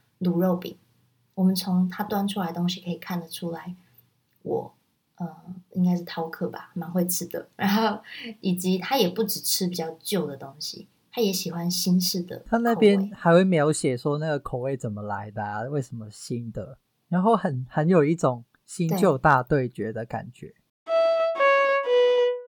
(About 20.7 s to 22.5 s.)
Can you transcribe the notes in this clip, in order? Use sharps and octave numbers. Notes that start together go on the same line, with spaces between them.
E5
C#5
B4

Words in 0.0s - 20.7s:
卤肉饼。我们从它端出来的东西可以看得出来，我。呃，应该是饕客吧，蛮会吃的。然后，以及他也不只吃比较旧的东西，他也喜欢新式的。他那边还会描写说那个口味怎么来的啊，为什么新的？然后很很有一种新旧大对决的感觉，